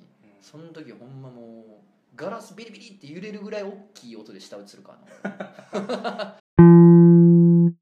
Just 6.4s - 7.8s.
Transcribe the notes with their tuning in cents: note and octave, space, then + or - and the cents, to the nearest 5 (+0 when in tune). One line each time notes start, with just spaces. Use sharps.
F3 -40